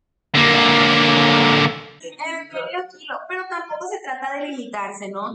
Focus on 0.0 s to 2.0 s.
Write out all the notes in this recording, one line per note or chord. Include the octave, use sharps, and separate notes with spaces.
D3 A#3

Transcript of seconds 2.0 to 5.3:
medio kilo, pero tampoco se trata de limitarse, ¿no?